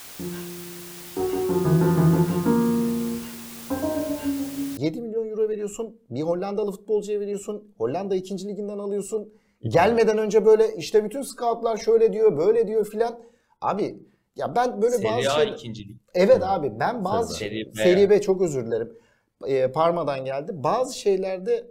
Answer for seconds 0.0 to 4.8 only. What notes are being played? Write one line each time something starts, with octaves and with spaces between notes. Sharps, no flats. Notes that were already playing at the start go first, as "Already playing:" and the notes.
F3
F#3
F#3
F3
E3
F3
E3
F3
F3
A#3
C4
D#4
D4
D4
C#4
C4
C#4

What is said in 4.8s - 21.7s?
7 milyon euro veriyorsun. Bir Hollandalı futbolcuya veriyorsun. Hollanda 2. liginden alıyorsun. Gelmeden önce böyle işte bütün scoutlar şöyle diyor, böyle diyor filan. Abi ya ben böyle bazı Serie A ikincilik. Evet abi ben bazı Seri B. seri B çok özür dilerim. Ee, Parma'dan geldi. Bazı şeylerde